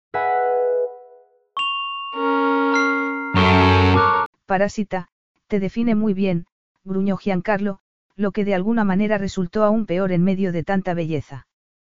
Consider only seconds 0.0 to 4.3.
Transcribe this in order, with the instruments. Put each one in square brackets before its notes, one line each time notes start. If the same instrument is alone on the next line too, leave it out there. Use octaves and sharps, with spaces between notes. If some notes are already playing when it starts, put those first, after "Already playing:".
[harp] G#4 B4 D#5 E5 F#5 G#5
[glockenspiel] C#6 F7
[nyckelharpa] C#4 A#4
[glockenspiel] A#5 F6 C7
[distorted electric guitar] F#2 [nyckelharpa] A4 [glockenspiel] A#5 C#6 D7
[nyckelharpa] A#4 C#5 [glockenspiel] A5 D6 F#6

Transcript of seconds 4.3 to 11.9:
parásita, te define muy bien, gruñó Giancarlo, lo que de alguna manera resultó aún peor en medio de tanta belleza.